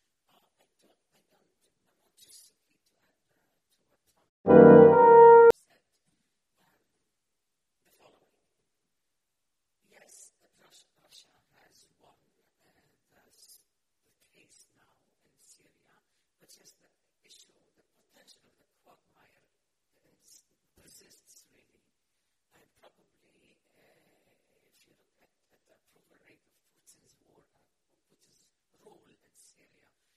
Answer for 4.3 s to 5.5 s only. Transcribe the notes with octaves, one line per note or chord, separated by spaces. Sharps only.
F#2 D#3 G3 A#3 B4
A#4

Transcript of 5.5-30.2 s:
said um, the following. Yes, Russia, Russia has won uh, the, the case now in Syria, but just the issue, the potential of the quagmire is, persists really. And probably, uh, if you look at, at, the approval rate of Putin's war, uh, Putin's role in Syria,